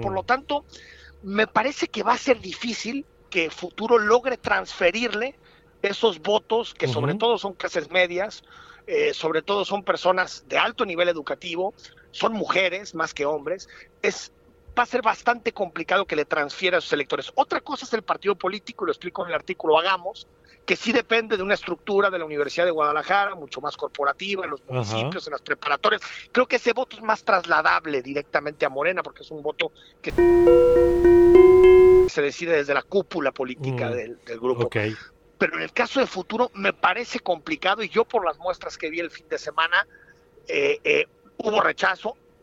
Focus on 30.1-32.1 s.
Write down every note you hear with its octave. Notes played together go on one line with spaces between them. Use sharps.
F4
B4
F4
F4
F#4
F#4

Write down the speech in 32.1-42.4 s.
se decide desde la cúpula política mm. del, grupo pero en el caso de futuro me parece complicado y yo por las muestras que vi el fin de semana eh, eh, hubo rechazo